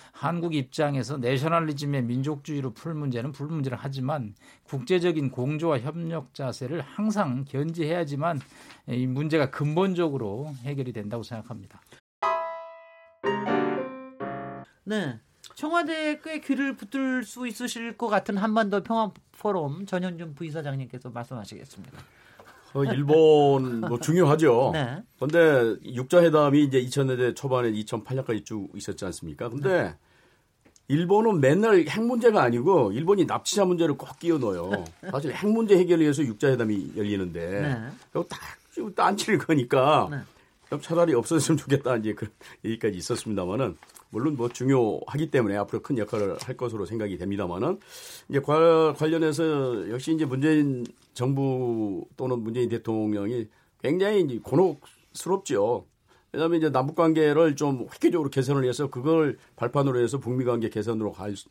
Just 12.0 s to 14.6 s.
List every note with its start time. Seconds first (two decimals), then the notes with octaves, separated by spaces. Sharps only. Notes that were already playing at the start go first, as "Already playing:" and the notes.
12.22 E5 G#5 B5 C6 D#6
13.23 C3 G#3 A#5
13.46 B2 D3 G3 A#3 D4 F#5
13.77 C4
14.20 C2 C#3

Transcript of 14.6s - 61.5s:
네. 청와대에 꽤 귀를 붙들 수 있으실 것 같은 한반도 평화 포럼 전현준 부이사장님께서 말씀하시겠습니다. 어, 일본 뭐 중요하죠. 네. 근데 육자 회담이 이제 2000년대 초반에 2008년까지 쭉 있었지 않습니까? 근데 네. 일본은 맨날 핵 문제가 아니고 일본이 납치자 문제를 꼭 끼워 넣어요. 사실 핵 문제 해결을 위해서 육자 회담이 열리는데 네. 그거 딱 딴치를 거니까 네. 차라리 없어졌으면 좋겠다 이제 그런 얘기까지 있었습니다만은 물론 뭐 중요하기 때문에 앞으로 큰 역할을 할 것으로 생각이 됩니다만은 이제 관련해서 역시 이제 문재인 정부 또는 문재인 대통령이 굉장히 이제 곤혹스럽죠. 왜냐하면 이제 남북 관계를 좀 획기적으로 개선을 해서 그걸 발판으로 해서 북미 관계 개선으로 갈